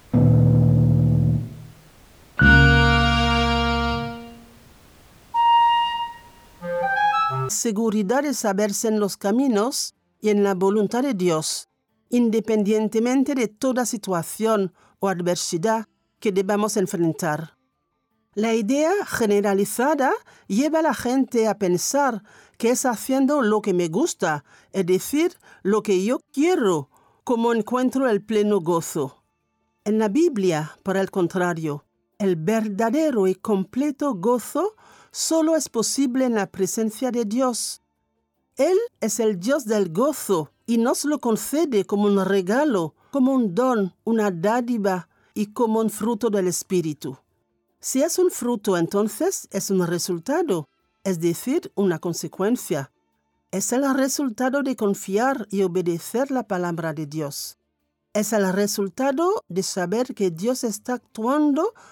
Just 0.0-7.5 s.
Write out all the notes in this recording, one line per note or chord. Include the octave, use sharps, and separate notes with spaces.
D2 A#2 D#3 B3
C#2 A#3 A#4 F#6
A#5
F3
G5
G#5
E6
C3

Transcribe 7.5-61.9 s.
seguridad de saberse en los caminos y en la voluntad de Dios, independientemente de toda situación o adversidad que debamos enfrentar. La idea generalizada lleva a la gente a pensar que es haciendo lo que me gusta, es decir, lo que yo quiero, como encuentro el pleno gozo. En la Biblia, por el contrario, el verdadero y completo gozo solo es posible en la presencia de Dios. Él es el Dios del gozo y nos lo concede como un regalo, como un don, una dádiva y como un fruto del Espíritu. Si es un fruto, entonces es un resultado, es decir, una consecuencia. Es el resultado de confiar y obedecer la palabra de Dios. Es el resultado de saber que Dios está actuando